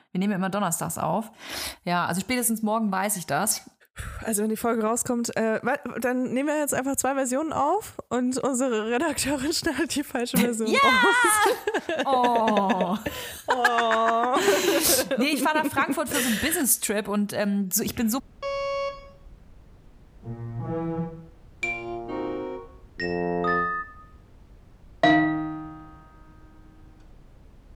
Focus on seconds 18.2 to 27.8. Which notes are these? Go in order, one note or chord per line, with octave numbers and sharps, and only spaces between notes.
C#5
A#2
E3
A#2 F4 D7
C4 D#4 F#4 A#4
F2 A#6 E7
D#6 A6
D#3 F5